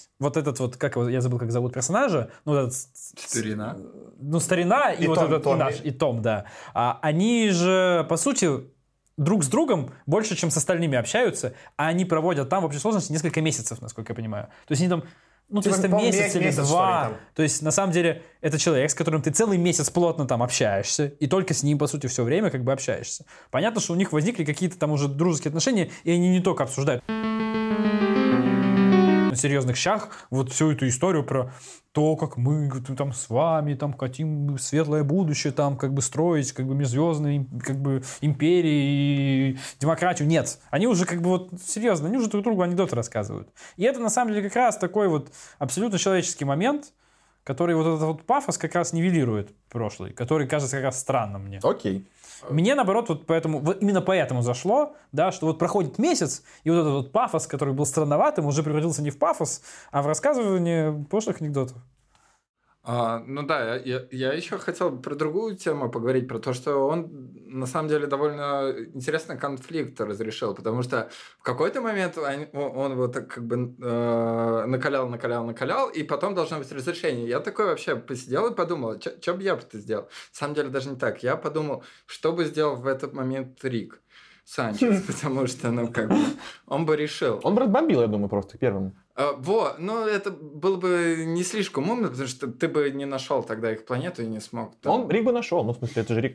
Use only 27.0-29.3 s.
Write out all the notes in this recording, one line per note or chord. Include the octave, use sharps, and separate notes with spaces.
A3
A3
A3
A3
G#3
G#3
G4
C4
B2
G3
G3
G3
F#4
D#4